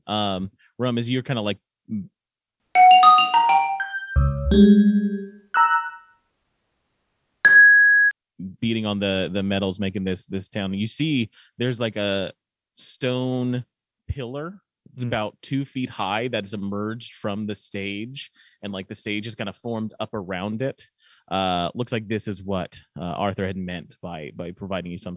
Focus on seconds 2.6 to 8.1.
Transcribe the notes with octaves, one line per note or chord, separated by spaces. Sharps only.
F#5
F7
D#6
F7
A#5
G5
G6
C#2
G3 G#3
A#5 E6 F#6
G#6